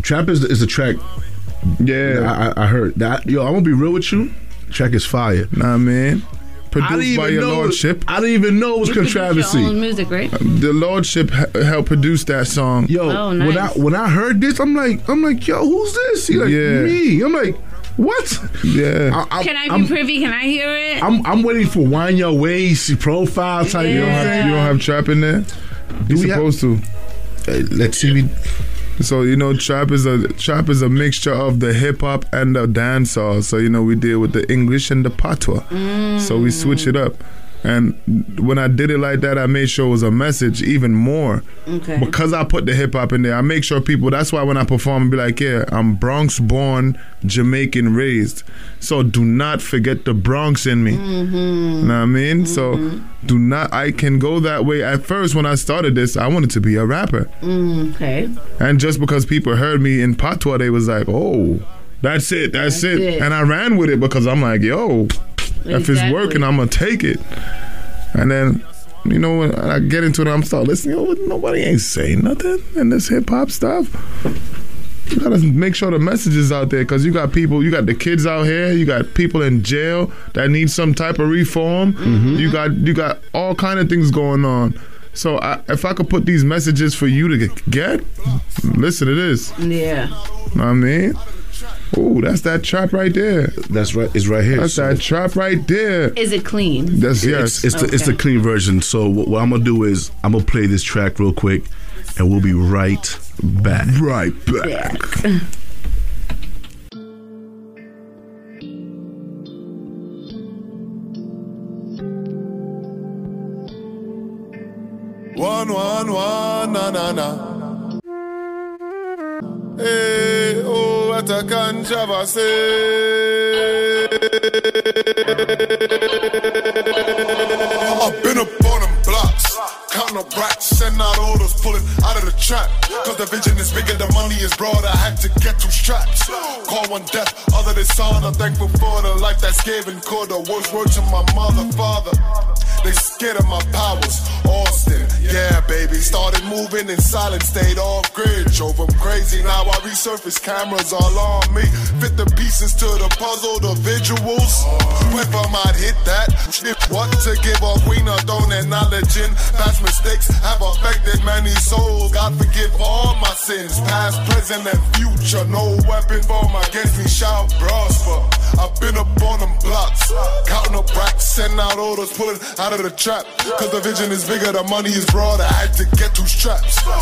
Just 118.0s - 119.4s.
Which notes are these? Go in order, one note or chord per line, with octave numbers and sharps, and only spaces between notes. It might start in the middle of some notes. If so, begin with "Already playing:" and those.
F4
F4
G4
F#4
F4
D#4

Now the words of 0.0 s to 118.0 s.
Trap is the, is the track. Yeah, I, I, I heard that. Yo, I'm gonna be real with you. Track is fire. nah, man. Produced by your know. lordship. I didn't even know it was You produce your controversy. own music, right? The lordship helped produce that song. Yo, Oh, when I when I heard this, I'm like, I'm like, yo, who's this? He like Yeah. me. I'm like, what? Yeah. I, I, Can I be I'm, privy? Can I hear it? I'm, I'm waiting for Wine your waist profile type. You know You don't have you don't have trap in there. You're we have- supposed to. Hey, let's see. We, So you know, trap is a trap is a mixture of the hip hop and the dancehall. So you know, we deal with the English and the patois. So we switch it up. And when I did it like that, I made sure it was a message even more. Okay. Because I put the hip hop in there, I make sure people. That's why when I perform, I be like, "Yeah, I'm Bronx born, Jamaican raised." So do not forget the Bronx in me. You know what I mean? Mm-hmm. So do not. I can go that way. At first, when I started this, I wanted to be a rapper. Mm, okay. And just because people heard me in patois, they was like, "Oh, that's it, that's, That's it. it. And I ran with it because I'm like, "Yo, if it's working, I'm gonna take it." And then, you know, when I get into it, I'm start listening. Oh, nobody ain't saying nothing in this hip hop stuff. You gotta make sure the message is out there because you got people, you got the kids out here, you got people in jail that need some type of reform. Mm-hmm. You got you got all kind of things going on. So I, if I could put these messages for you to get, get listen to this. Yeah. Know what I mean, ooh, that's that trap right there. that's right. It's right here. That's So that trap right there. Is it clean? That's it's yes. it's the, it's the clean version. So what, what I'm gonna do is I'm gonna play this track real quick, and we'll be right back. right back. Yeah. One, one, one, na, na, na.